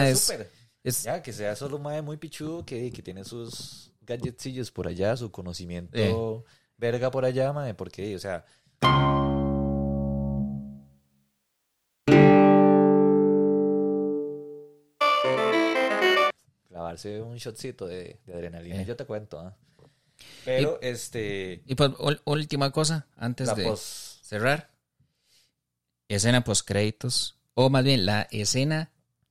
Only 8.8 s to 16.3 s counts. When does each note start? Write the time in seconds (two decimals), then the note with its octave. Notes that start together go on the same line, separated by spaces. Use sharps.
8.82 C#2 C6
12.08 D3 G3
15.01 D5
15.24 C3
15.37 A3
15.52 E4
15.75 C4
15.90 G#3
16.01 F#4
16.16 D5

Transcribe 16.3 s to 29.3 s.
clavarse un shotcito de, de adrenalina, Eh. yo te cuento, ¿ah? Pero, este, Y pues última cosa antes de pos... cerrar. Escena post créditos o más bien la escena